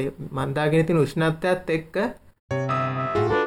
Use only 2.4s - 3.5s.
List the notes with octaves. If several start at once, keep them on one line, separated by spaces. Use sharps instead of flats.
C3 C#5
G1 E5 D#6
E5
A2 F4 F#4 G#4
D4 A4 B4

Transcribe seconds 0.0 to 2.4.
මන්දාගෙන තින උෂ්ණත්වයක්ත් එක්ක